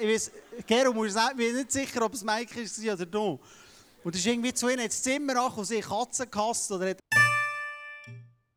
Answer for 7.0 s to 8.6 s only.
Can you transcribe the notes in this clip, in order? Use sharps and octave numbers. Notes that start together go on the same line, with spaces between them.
D5 A5